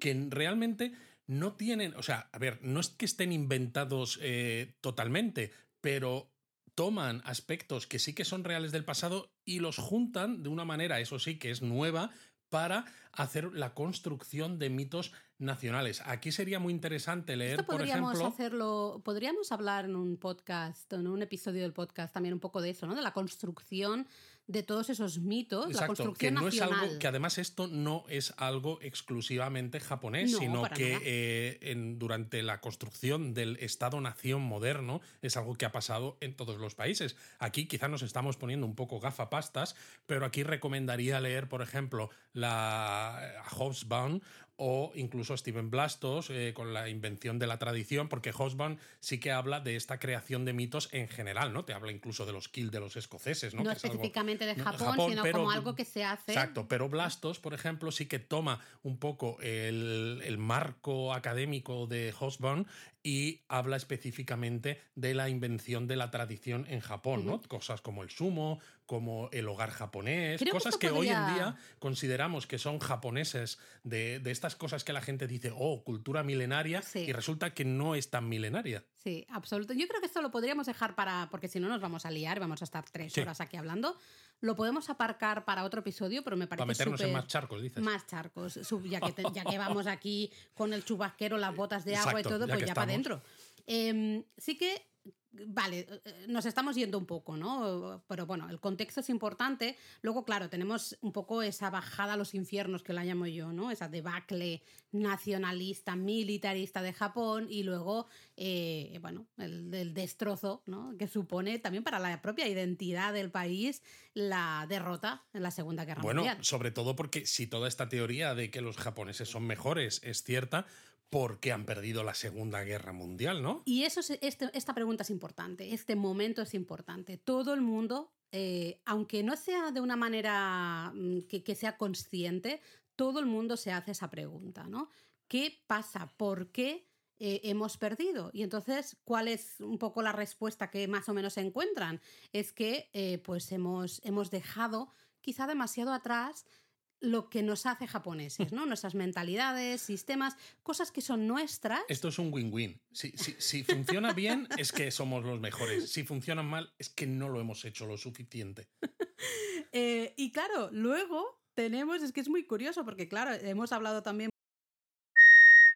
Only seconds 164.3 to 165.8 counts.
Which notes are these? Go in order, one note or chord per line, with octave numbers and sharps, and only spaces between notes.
A#6